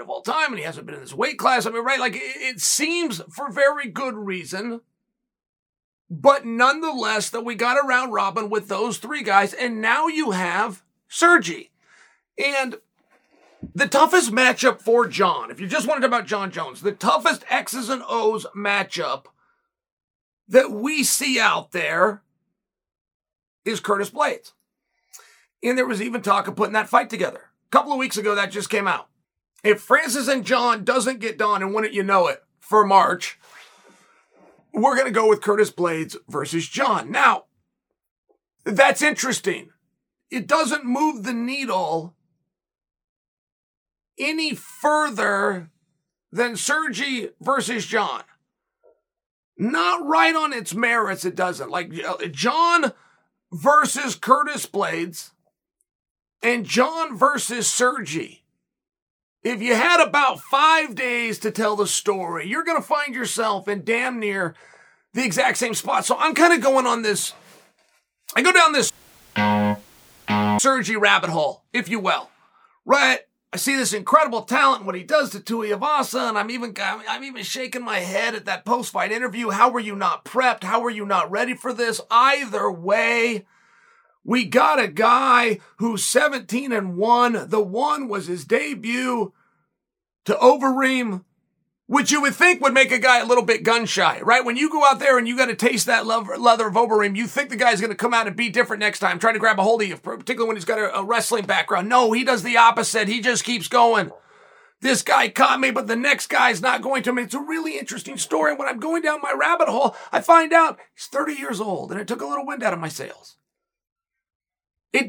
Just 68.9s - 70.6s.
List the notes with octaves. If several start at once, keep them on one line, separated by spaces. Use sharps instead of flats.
G#2
G#2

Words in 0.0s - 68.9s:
of all time, and he hasn't been in this weight class. I mean, right? Like, it, it seems for very good reason but nonetheless, that we got a round robin with those three guys, and now you have Sergi. And the toughest matchup for Jon, if you just wanted to talk about Jon Jones, the toughest X's and O's matchup that we see out there is Curtis Blaydes. And there was even talk of putting that fight together. A couple of weeks ago, that just came out. If Francis and Jon doesn't get done, and wouldn't you know it, for March, we're going to go with Curtis Blaydes versus Jon. Now, that's interesting. It doesn't move the needle any further than Sergi versus Jon. Not right on its merits, it doesn't. Like Jon versus Curtis Blaydes and Jon versus Sergi. If you had about five days to tell the story, you're going to find yourself in damn near the exact same spot. So I'm kind of going on this, I go down this